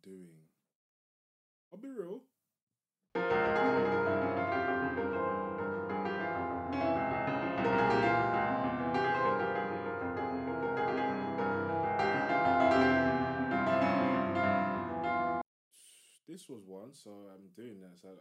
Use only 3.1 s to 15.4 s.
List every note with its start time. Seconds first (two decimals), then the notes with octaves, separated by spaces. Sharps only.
3.15 F3 A#4
3.30 C#2 A#4
3.45 C#2 A#4
3.56 G#4
3.61 C3 A#4
3.75 G2 A#4
3.85 G#4
3.91 F3 A#4
4.06 G2 E4
4.22 F3 C#4
4.37 F3 F4
4.47 F4
4.52 F2 G4
4.68 F2 G4
4.82 C#3
4.97 G2 A#4
5.13 E3 C5
5.29 G2
5.44 E3
5.58 G2 A#4
5.74 F3
5.89 G2 G#4
6.05 F3 G4
6.19 E3 F4
6.35 F2
6.50 F2
6.66 C3
6.73 C#4
6.81 E3 E4
6.96 C#2
7.11 C#2
7.27 C#3
7.42 F3
7.58 C2
7.65 A#4
7.73 C2
7.78 G#4
7.87 A#2 G4
8.02 E3 F4
8.18 C#2
8.34 C#2
8.48 C3
8.64 E2
8.80 E3
8.94 E2 G4
9.04 G#4
9.10 E3 C5
9.24 G2 A#4
9.39 F3 G4
9.55 G2 G#4
9.71 F3
9.86 F3 A#4
10.01 F2
10.16 F2 G#4
10.31 C3
10.47 E3 A#4
10.62 C#2 A#4
10.77 C#2 G#4
10.88 G4
10.92 C3
10.97 G#4
11.08 G2
11.23 E3
11.38 G2 A#4
11.54 E3
11.69 E3
11.83 C#2
11.99 C#2 G4
12.14 C#3
12.29 E3 F4
12.45 F2 F4
12.60 F2 E4
12.71 G4
12.76 C3
12.81 G4
12.91 E3
13.05 E2
13.21 E2
13.36 C3
13.51 G2 F4
13.66 F3 E4
13.82 G2 C#4
13.97 F3 C4
14.13 G2
14.27 F3
14.35 F4
14.43 G2 E4
14.58 F3
14.74 E2
14.88 E3
15.04 E2 F4
15.20 E3